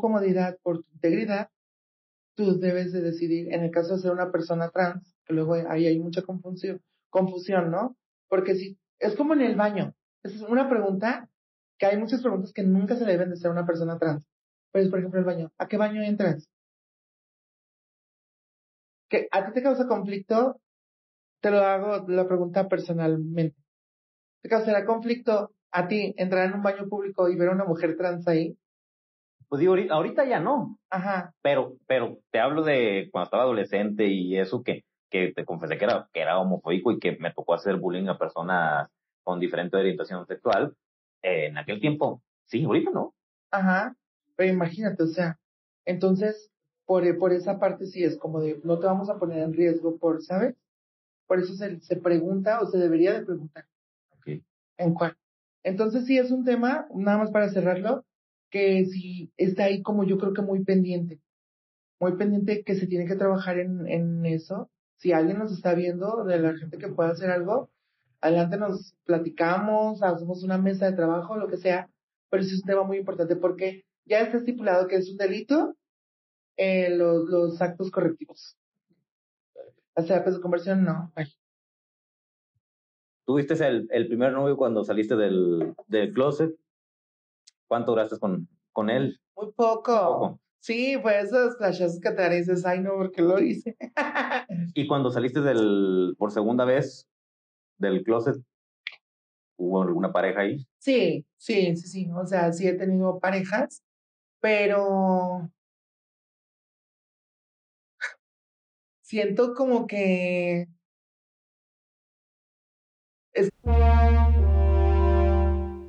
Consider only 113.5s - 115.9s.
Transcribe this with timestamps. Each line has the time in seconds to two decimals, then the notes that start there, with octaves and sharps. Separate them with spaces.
113.66 D2 A#3
114.39 G3 F4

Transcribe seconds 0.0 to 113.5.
comodidad, por tu integridad, tú debes de decidir, en el caso de ser una persona trans, que luego ahí hay mucha confusión, confusión, ¿no? Porque si, es como en el baño, es una pregunta que hay muchas preguntas que nunca se le deben de hacer a una persona trans. Pues, por ejemplo, el baño, ¿a qué baño entras? Que a ti te causa conflicto, te lo hago la pregunta personalmente. ¿Te causará conflicto a ti entrar en un baño público y ver a una mujer trans ahí? Pues digo, ahorita, ahorita ya no. Ajá, Pero, pero te hablo de cuando estaba adolescente y eso que, que te confesé que era, que era homofóbico y que me tocó hacer bullying a personas con diferente orientación sexual. eh, en aquel tiempo, sí, ahorita no. ajá. Pero imagínate, o sea, entonces, por, por esa parte sí es como de no te vamos a poner en riesgo por, ¿sabes? Por eso se, se pregunta o se debería de preguntar. ¿En cuál? Entonces sí es un tema, nada más para cerrarlo, que sí está ahí como yo creo que muy pendiente. Muy pendiente que se tiene que trabajar en, en eso. Si alguien nos está viendo, de la gente que pueda hacer algo, adelante nos platicamos, hacemos una mesa de trabajo, lo que sea, pero sí es un tema muy importante porque ya está estipulado que es un delito eh, los, actos correctivos. Las terapias de conversión, no. Ay. ¿Tuviste el, el primer novio cuando saliste del, del closet? ¿Cuánto duraste con, con él? Muy poco. Poco. Sí, pues esos flashazos que te dan y dices, ay no, ¿por qué lo hice? Y cuando saliste del, por segunda vez del closet, ¿hubo alguna pareja ahí? sí, sí, sí, sí. O sea, sí he tenido parejas, pero siento como que es